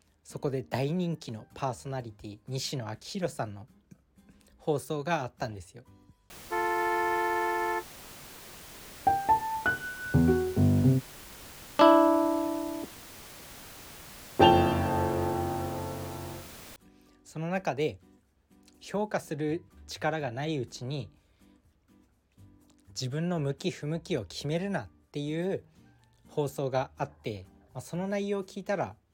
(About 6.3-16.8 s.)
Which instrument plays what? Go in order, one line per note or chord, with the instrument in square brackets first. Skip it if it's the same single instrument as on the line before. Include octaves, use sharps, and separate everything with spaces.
[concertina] F4 A4
[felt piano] G5
A5
F#6
E2
F#4
G1
C3
[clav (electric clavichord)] D4 E4
[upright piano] F#1 F2 G5 A5 F7 G7